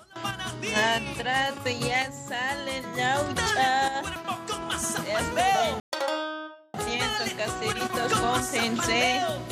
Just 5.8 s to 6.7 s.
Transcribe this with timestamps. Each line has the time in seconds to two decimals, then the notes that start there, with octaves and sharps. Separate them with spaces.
5.93 D#4
6.00 C#4
6.08 D#4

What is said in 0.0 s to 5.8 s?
Maltrato, ya sale laucha. Ya